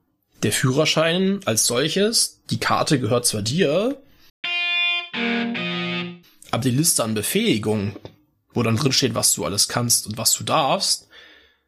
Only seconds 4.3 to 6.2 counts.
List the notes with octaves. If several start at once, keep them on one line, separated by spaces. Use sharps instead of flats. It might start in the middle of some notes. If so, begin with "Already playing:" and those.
F4
D3 G3 G#3 A#3
B2 F3 D#5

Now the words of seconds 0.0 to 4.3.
der Führerschein als solches, die Karte gehört zwar dir,